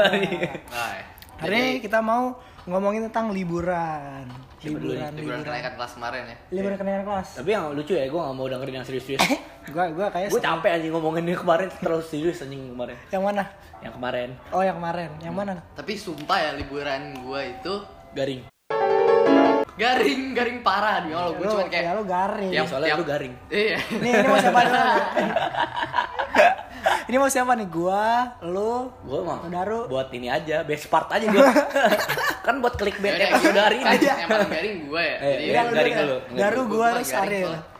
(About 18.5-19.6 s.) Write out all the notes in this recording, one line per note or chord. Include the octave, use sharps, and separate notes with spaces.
A4 C#5
G4
A4
A#4
A4 C#5
C#4 E4
D4 F4
A4 C#5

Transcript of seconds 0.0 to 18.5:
Nah, Hari ini kita mau ngomongin tentang liburan. Siapa? Liburan, liburan liburan. kenaikan kelas kemarin ya. Liburan kenaikan kelas. Tapi yang lucu ya, gue gak mau dengerin yang serius-serius. Gua gua kayak gue capek anjing ngomongin ini kemarin terlalu serius anjing kemarin. Yang mana? Yang kemarin Oh, yang kemarin. Yang mana? Tapi sumpah ya liburan gua itu garing.